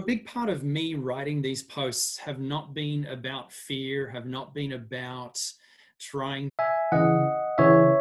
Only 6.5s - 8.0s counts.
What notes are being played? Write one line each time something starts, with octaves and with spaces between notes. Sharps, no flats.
E5 G#5
C#3 E3 D#5 F#5
C#3 E3 C#5 E5